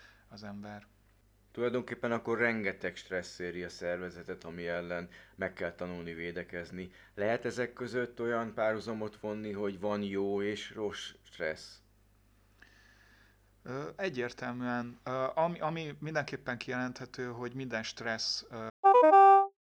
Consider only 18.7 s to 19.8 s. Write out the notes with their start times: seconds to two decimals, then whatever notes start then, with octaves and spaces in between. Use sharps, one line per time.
18.85 G4
18.94 B4
19.03 D#4
19.12 G4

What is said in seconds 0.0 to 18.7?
az ember. Tulajdonképpen akkor rengeteg stressz éri a szervezetet, ami ellen meg kell tanulni védekezni. Lehet ezek között olyan párhuzamot vonni, hogy van jó és rossz stressz? Egyértelműen, ami, ami mindenképpen kijelenthető, hogy minden stressz